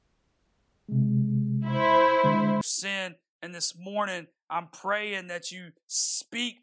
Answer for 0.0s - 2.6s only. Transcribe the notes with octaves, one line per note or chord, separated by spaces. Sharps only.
C3 G#3
E4 C5
D3 G#3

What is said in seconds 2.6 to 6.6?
sin. And this morning, I'm praying that you speak